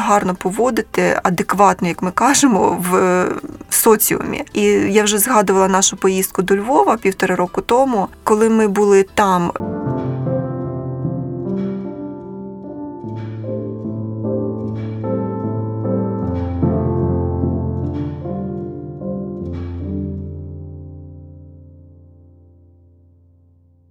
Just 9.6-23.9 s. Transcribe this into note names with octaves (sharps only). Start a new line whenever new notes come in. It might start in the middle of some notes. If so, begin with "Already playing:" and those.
Already playing: G2 F3 A3 D4
C3
F3 C4
C3
F3 C4
G3
D4 F4
G3
D4 F4
A2
A3 D4 G4 C5
A2
A3 D4 G4 C5
A2
G3 C4 A4
A2
G3 C4 A4
F2
C3 F3 A3
F2
C3 F3 A3
D3
G3 F4 C5
D3
G3 F4 C5
F2
D3 G3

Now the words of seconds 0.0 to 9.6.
гарно поводити, адекватно, як ми кажемо, в соціумі. І я вже згадувала нашу поїздку до Львова півтора року тому, коли ми були там.